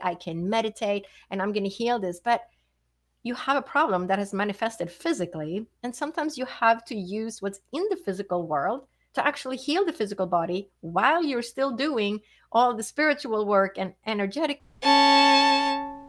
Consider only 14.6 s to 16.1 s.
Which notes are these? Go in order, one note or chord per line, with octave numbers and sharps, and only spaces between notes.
C#4 A5